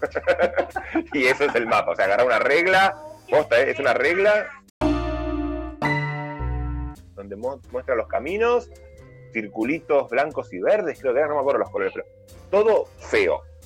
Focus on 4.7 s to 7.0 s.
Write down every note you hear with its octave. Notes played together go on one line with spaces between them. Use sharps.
A#1 D4 D#4 F4
D3 D5 A#5 B6
B1